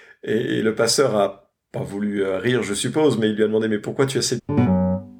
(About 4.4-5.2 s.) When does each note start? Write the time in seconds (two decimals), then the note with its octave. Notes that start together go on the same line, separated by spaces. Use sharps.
4.49 D3
4.57 B2
4.66 F#2